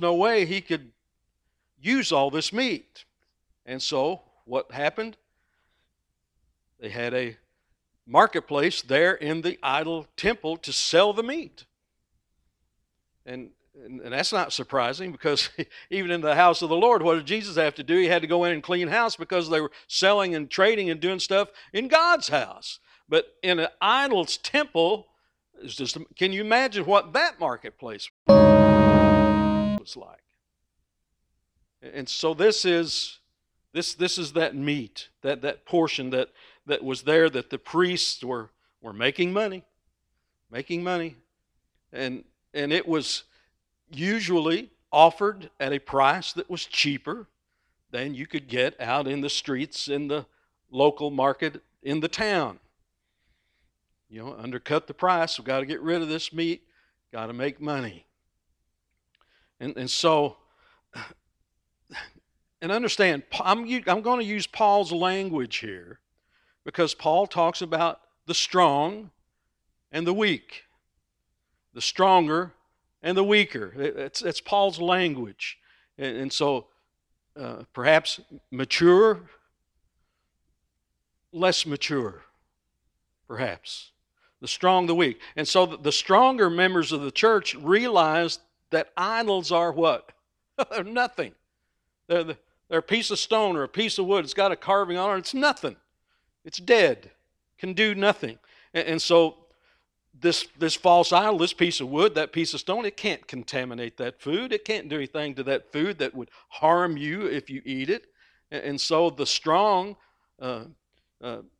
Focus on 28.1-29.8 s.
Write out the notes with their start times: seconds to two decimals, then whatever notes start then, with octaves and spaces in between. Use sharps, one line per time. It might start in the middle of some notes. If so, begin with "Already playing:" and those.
28.29 D2 G2 C#3 G#3 D#4 C#5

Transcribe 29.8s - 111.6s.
was like? And so this is this this is that meat, that, that portion that, that was there that the priests were, were making money. Making money. And and it was usually offered at a price that was cheaper than you could get out in the streets in the local market in the town. You know, undercut the price. We've got to get rid of this meat, got to make money. And, and so, and understand, I'm, I'm going to use Paul's language here because Paul talks about the strong and the weak. The stronger and the weaker. It's, it's Paul's language. And, and so uh, perhaps mature, less mature, perhaps. The strong, the weak. And so the stronger members of the church realized that idols are what? they're nothing. They're, the, they're a piece of stone or a piece of wood. It's got a carving on it. It's nothing. It's dead. Can do nothing. And, and so this, this false idol, this piece of wood, that piece of stone, it can't contaminate that food. It can't do anything to that food that would harm you if you eat it. And, so the strong uh, uh,